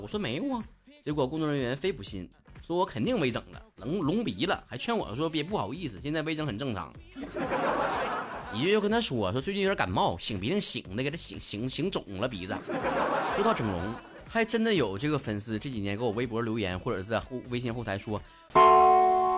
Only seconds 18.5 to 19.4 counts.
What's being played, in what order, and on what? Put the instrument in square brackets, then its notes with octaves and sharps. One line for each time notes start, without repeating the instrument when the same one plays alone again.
[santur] A3 F#4 C6 C#6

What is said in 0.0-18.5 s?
我说没有啊。结果工作人员非不信，说我肯定微整了，隆隆鼻了，还劝我说别不好意思，现在微整很正常。你就跟他说说最近有点感冒，擤鼻涕擤的，给他擤擤擤肿了鼻子。说到整容。还真的有这个粉丝这几年给我微博留言，或者是在后微信后台说